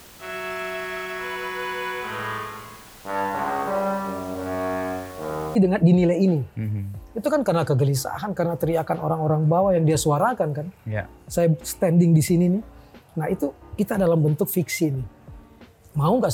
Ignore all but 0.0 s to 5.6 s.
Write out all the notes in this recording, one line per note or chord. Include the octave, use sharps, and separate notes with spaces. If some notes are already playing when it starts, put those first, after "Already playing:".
F#3 E5
B4
A2 G#3
G2
C#2
G3
F#2
F#2
D#2